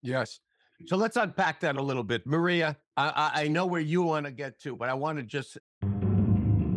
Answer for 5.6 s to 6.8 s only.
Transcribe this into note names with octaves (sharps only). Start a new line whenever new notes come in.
G2
A1 F#3 G#3
G#1 D#2 G#2
D#2 G#2
D2 B2 F#3